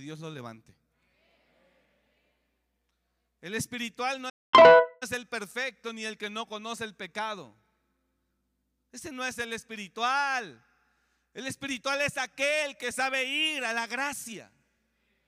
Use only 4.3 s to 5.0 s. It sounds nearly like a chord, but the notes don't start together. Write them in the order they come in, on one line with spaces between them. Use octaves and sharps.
C6 E5 B5 B4